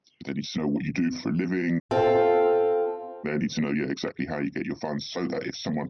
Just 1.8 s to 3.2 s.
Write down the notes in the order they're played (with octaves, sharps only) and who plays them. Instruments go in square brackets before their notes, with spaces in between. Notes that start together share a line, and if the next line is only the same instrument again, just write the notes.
[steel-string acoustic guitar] C4 F4 A4